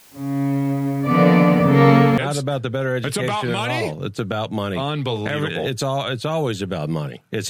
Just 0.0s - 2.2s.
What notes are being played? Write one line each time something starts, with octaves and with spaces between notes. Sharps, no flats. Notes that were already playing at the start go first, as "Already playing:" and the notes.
C#3
D3 D#3 F3 A#3 B3 D5
C#3 F#3 A#3 A4